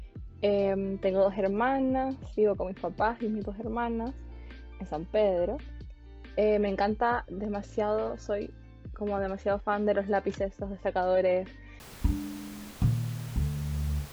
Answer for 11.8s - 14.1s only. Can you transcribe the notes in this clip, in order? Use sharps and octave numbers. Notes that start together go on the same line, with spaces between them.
G#3 D4
A#2 D#3
D2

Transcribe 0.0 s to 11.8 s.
Em, tengo dos hermanas, vivo con mis papás y mis dos hermanas en San Pedro. Eh, me encanta demasiado, soy como demasiado fan de los lápices, los destacadores.